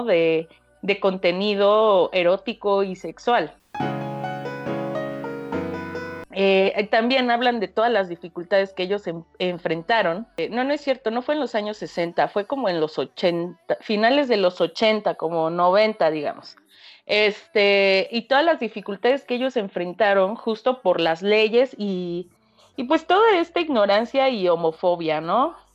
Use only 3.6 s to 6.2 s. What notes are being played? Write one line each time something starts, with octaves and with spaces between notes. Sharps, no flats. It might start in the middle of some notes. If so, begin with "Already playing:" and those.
G#5
C#3 E3 G#3 C#4 F#5
G#5
F#5
B4
C#3 E3 G#3 C#4 C#5
D#5
A#4
F#2 E3 B3 A#4
B4
B4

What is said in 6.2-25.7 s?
Eh, también hablan de todas las dificultades que ellos enfrentaron. Eh, no, no es cierto, no fue en los años 60, fue como en los 80, finales de los 80, como 90, digamos. Este, y todas las dificultades que ellos enfrentaron justo por las leyes y, y pues toda esta ignorancia y homofobia, ¿no?